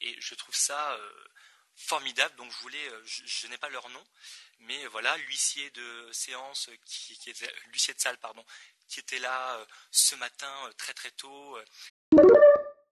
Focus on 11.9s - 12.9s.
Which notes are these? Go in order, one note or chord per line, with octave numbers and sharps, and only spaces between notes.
D#4
D5
F#4
A#4
D5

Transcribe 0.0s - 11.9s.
Et je trouve ça formidables. Donc je voulais, je, n'ai pas leur nom, mais voilà, l'huissier de séance l'huissier de salle, pardon, qui était là ce matin très très tôt